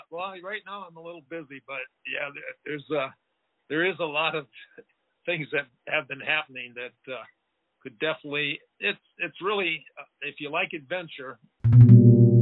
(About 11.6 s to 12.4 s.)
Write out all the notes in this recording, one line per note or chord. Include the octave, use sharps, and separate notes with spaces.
A#2
B2
A#2
G3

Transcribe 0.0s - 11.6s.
Well, right now I'm a little busy, but yeah, there- there's uh there is a lot of things that have been happening that uh, could definitely. It's it's really uh, if you like adventure,